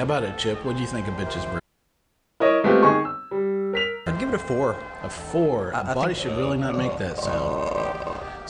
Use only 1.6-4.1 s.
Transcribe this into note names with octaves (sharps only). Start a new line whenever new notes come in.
E4 A#4 C#5 D#5
G#3 A3 B3 C4 F4 G4
D#3 G#4 C#6
E6
G3
A#4 B6 F7